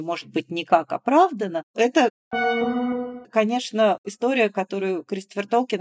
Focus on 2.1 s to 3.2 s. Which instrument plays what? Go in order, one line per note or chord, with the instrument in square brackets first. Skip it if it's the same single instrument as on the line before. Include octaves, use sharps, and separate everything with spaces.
[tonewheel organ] A#3 [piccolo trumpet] F#5
[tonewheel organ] B3